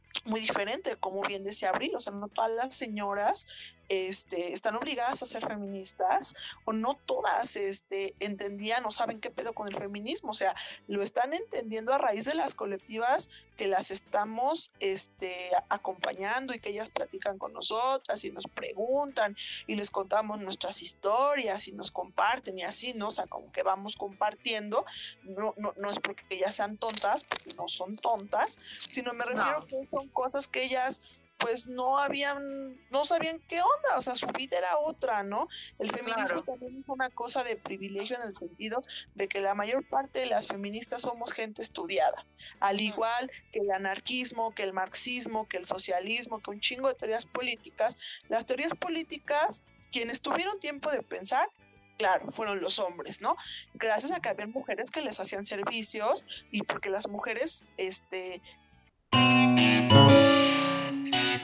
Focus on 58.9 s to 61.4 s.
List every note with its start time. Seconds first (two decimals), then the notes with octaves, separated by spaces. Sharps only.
59.13 B2 G5 C6
59.58 A2
59.90 A2 C#3 B5
60.09 C#3 C#4 D5
61.13 B2 F#4